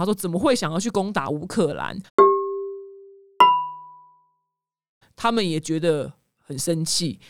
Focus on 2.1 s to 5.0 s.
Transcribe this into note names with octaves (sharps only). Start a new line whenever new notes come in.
G4
B5